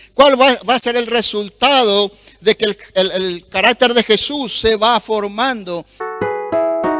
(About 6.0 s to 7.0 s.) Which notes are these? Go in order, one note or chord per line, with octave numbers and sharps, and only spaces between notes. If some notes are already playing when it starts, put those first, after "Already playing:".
Already playing: F#4 A4
G#4 B4
E4 G#4
D#4 F#4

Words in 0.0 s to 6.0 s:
¿Cuál va, a ser el resultado de que el, carácter de Jesús se va formando